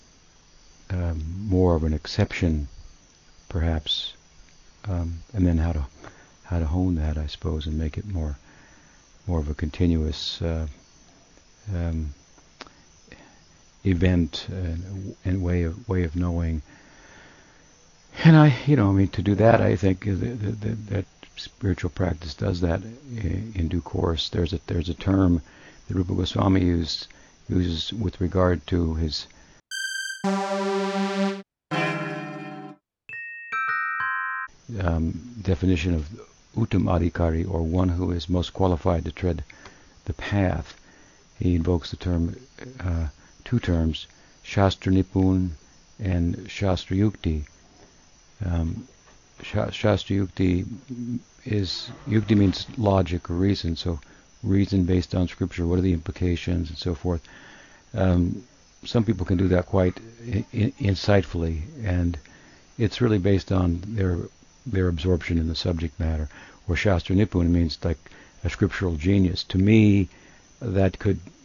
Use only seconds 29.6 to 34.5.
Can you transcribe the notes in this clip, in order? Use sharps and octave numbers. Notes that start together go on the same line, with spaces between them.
G6
G3
D3 G3 E4
A#6 E7
E6 G6 D7
D#6 F#6 A#6
C6 G6 G#6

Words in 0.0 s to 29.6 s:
um, more of an exception, perhaps, um, and then how to how to hone that, I suppose, and make it more more of a continuous uh, um, event and, and, way of way of knowing and I, you know, I mean, to do that, I think that, that, that spiritual practice does that in due course. There's a there's a term that Rupa Goswami used uses with regard to his